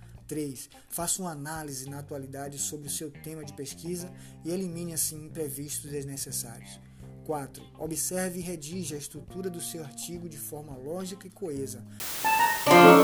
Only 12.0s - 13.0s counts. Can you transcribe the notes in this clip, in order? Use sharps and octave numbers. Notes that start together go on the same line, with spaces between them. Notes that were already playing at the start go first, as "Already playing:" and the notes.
A5
A#5
F3 D4
C#4 D#4 A4 C#6